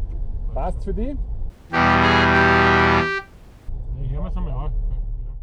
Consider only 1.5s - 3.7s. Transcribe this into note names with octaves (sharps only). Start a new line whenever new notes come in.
E2 B2 G3 G4
G#4
G4